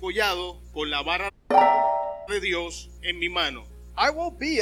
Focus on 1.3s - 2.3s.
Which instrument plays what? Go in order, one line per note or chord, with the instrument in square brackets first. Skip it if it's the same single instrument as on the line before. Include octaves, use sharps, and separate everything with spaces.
[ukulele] D5
G5
A#5
E5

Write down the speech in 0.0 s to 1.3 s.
collado con la vara